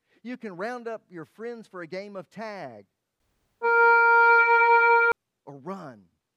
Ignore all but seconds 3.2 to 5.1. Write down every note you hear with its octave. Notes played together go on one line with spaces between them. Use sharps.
A#4